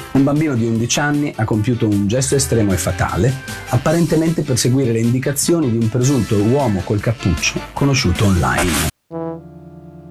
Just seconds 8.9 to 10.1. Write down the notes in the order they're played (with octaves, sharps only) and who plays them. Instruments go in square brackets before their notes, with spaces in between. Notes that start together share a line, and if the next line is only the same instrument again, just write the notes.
[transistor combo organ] E2 D3 F3 [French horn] E3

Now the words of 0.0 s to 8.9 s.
Un bambino di 11 anni ha compiuto un gesto estremo e fatale, apparentemente per seguire le indicazioni di un presunto uomo col cappuccio conosciuto online.